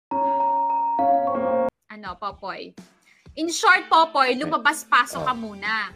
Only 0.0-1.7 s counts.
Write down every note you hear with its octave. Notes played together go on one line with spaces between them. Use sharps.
C#4 A#5
A#5
A#5
C#4 F5
C4 C#6
A#3
C4